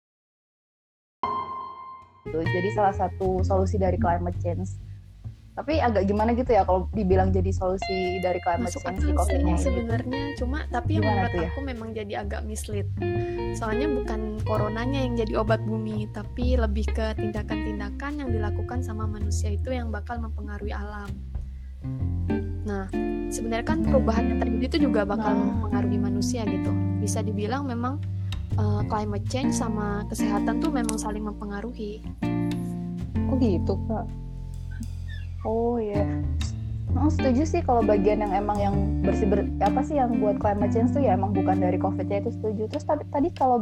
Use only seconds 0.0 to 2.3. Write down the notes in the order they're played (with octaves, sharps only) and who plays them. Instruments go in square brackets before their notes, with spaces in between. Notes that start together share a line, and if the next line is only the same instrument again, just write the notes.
[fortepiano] C6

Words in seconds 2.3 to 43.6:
gitu. Jadi salah satu solusi dari climate change. Tapi agak gimana gitu ya kalau dibilang jadi solusi dari climate masuk change si akal COVID-nya sih ini. sebenarnya cuma tapi yang Gimana menurut ya? aku memang jadi agak mislead soalnya bukan coronanya yang jadi obat bumi tapi lebih ke tindakan-tindakan yang dilakukan sama manusia itu yang bakal mempengaruhi alam nah sebenarnya kan perubahan yang terjadi itu juga bakal Nah. mempengaruhi manusia gitu bisa dibilang memang uh, climate change sama kesehatan tuh memang saling mempengaruhi Oh gitu kak. Oh iya. Oh, setuju sih kalau bagian yang emang yang bersih ber, apa sih yang buat climate change tuh ya emang bukan dari covid ya itu setuju. Terus tadi tadi kalau